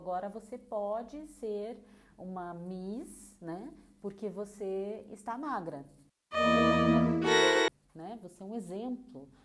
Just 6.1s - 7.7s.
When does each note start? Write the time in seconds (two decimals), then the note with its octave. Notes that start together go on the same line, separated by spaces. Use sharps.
6.33 E2 A#3 E4 D5 D#5
7.24 E4 F#4 A4 A#4 C5 F#6 A#6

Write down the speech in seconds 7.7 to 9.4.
né? Você é um exemplo,